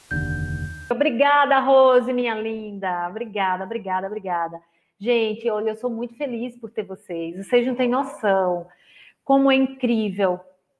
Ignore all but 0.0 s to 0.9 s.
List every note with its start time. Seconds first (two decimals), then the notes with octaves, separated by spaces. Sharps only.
0.11 F1 D#2 D3 G6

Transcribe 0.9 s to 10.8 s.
Obrigada, Rose, minha linda. Obrigada, obrigada, obrigada. Gente, olha, eu sou muito feliz por ter vocês. Vocês não têm noção como é incrível